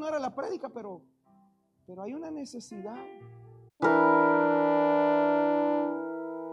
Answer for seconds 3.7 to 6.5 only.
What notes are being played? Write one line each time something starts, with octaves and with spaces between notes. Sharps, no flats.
E3 D4 A#4